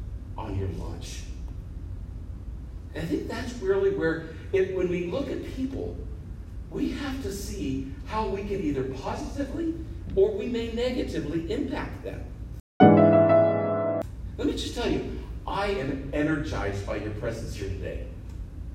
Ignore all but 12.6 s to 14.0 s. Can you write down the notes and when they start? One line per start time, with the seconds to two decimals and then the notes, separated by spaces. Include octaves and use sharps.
12.80 G#2 E3 G#3 D4 F#5
12.97 E5
13.13 E5
13.29 E5